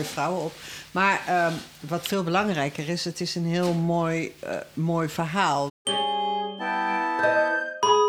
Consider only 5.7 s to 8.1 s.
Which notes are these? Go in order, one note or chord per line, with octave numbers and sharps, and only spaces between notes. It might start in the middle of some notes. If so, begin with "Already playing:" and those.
G3 C#4 G#4 G7
B3 E4 G5 A5
C5 D#5 G6
G#4 B5 D#6